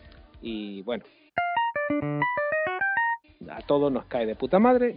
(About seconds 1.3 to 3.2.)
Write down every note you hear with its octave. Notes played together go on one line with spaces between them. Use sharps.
F5
A#5
D5
D4
D3
B5
D5
D#5
F#4
G5
A#5